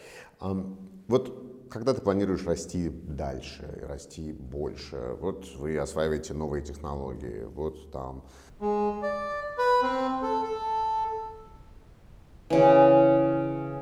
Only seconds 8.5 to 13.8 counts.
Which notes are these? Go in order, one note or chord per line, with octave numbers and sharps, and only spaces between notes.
G#3
D5
B4
C4
A4
A4
C#3 E3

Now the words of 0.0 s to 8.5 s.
Um, вот когда ты планируешь расти дальше, расти больше, вот вы осваиваете новые технологии, вот там